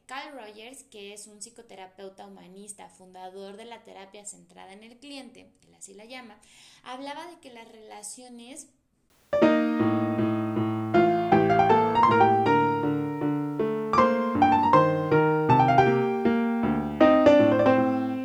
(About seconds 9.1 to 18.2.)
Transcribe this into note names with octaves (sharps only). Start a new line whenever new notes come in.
D5
A#3 D#4 D#5
A2
A2
A2
A1 F4 F5
A1 G4 G5
F5
G5
A#3 A4 A5
A#5
C6
A2 A#4 A#5
G4 G5
D3 A#4 A#5
D3
D3
A3
D6
A#3 C5 C6
G2
G5
A5
A#5
D#3 C5 C6
D#3 A#4 A#5
C3 A5
G5
F5
G4 G5
A#3
A#3
D2
C4 D#4 D#5
D4 D5
A2
C5
D5
C4 C5
A2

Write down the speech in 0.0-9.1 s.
Carl Rogers, que es un psicoterapeuta humanista, fundador de la terapia centrada en el cliente, él así la llama, hablaba de que las relaciones